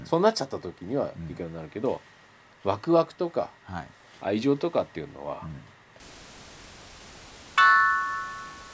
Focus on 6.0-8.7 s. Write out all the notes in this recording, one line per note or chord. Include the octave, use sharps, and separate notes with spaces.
C#6 E6 F#6 A6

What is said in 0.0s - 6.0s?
そうなっちゃった時にはうんいくらになるけど、ワクワクとかはい。愛情とかっていうのはうん